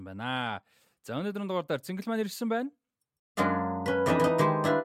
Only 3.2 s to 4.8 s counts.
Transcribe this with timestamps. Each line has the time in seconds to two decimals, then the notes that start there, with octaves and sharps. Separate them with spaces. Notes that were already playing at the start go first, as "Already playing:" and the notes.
3.37 F#2 F#3 G#3 D4 F5
3.86 C#4 B4
4.06 F2 E3 D4 D#4 D#5 E5
4.20 E3 D#4
4.38 D#3 G#3 G4 C5
4.64 D4 E4 B4 F5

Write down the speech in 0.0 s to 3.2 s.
байна. За өнөөдрийн дугаараар Цингэл маань ирсэн байна.